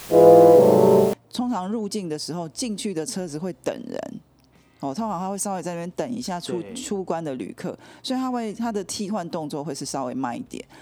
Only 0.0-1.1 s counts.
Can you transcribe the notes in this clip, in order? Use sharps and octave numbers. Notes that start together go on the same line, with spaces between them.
G#2 E3 G#3 F4 B4
G#2 C3 F#3 G3 A3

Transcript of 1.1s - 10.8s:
通常入境的时候进去的车子会等人。哦，通常他会稍微在那边等一下出出关的旅客，所以他会他的替换动作会是稍微慢一点，